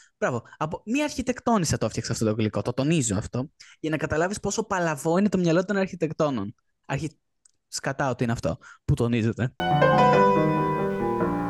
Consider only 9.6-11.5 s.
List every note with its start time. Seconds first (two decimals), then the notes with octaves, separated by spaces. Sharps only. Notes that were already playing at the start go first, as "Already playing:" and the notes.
Already playing: F2 F#5
9.71 D3
9.82 C5
9.92 G#3
9.98 B4
10.13 G3 B4
10.36 D#3
10.57 G3
10.78 G3
11.00 A#2
11.20 A#1